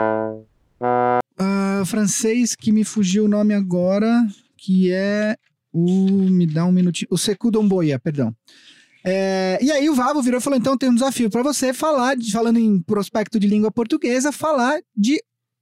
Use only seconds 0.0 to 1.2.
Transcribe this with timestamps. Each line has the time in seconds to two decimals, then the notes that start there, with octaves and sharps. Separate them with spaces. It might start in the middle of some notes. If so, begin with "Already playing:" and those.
Already playing: A2
0.82 B2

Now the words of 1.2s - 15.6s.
ah, francês que me fugiu o nome agora, que é o. Me dá um minutinho. O Sekou Domboia, perdão. É, e aí o Vavo virou e falou: então tem um desafio para você falar, de, falando em prospecto de língua portuguesa, falar de